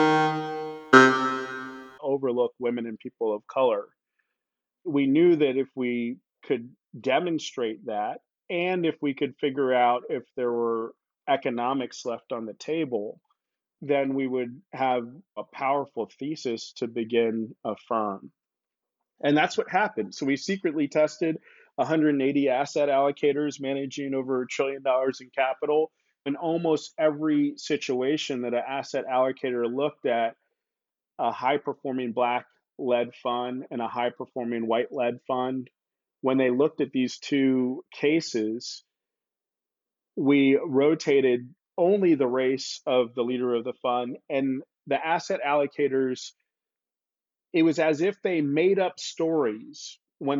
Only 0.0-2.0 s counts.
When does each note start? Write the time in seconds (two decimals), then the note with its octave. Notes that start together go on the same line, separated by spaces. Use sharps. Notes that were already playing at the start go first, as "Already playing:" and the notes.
Already playing: D#3
0.93 C3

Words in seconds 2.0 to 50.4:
overlook women and people of color. We knew that if we could demonstrate that, and if we could figure out if there were economics left on the table, then we would have a powerful thesis to begin a firm. And that's what happened. So we secretly tested 180 asset allocators managing over a trillion dollars in capital. In almost every situation that an asset allocator looked at, a high performing black led fund and a high performing white led fund, when they looked at these two cases, we rotated only the race of the leader of the fund and the asset allocators it was as if they made up stories when